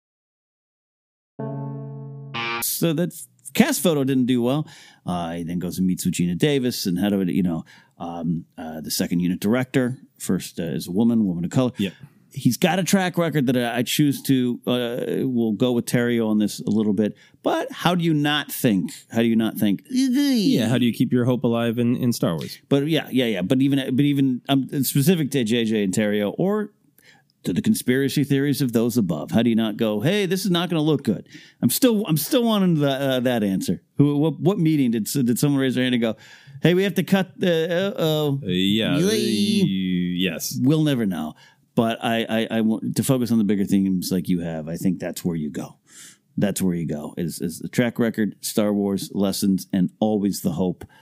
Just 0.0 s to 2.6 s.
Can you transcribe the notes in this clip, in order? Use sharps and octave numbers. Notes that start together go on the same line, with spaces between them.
C#3 A3
A#2